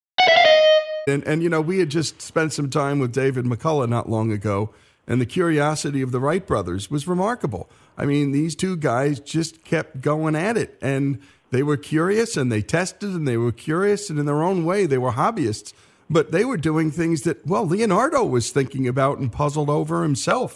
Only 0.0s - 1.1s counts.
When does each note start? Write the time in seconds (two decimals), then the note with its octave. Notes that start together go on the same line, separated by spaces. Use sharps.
0.20 F#5
0.28 E5
0.37 F5
0.45 D#5